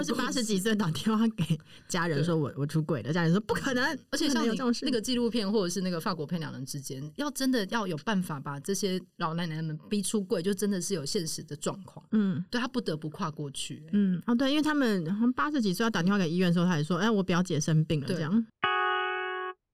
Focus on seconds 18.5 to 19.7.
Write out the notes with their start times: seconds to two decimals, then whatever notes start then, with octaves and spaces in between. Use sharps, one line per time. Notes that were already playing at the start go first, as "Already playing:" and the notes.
18.64 F#4 G#4